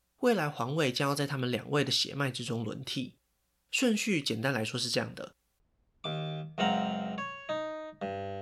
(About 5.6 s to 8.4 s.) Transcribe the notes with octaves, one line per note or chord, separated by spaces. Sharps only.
D#2 D6
C#2 F#2 C4 F5 F#5 A#5
C#5
D#4
G2